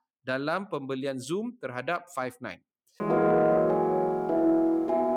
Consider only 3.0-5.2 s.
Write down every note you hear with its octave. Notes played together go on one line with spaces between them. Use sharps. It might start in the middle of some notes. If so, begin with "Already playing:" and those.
Already playing: E3 F#3 G#3
A#3 F#4 B4 D#5 F#5
G#3
F#3
F#4 C#5 G#5
E4 B4 E5 G#5
B3 F#4 B4 E5 G#5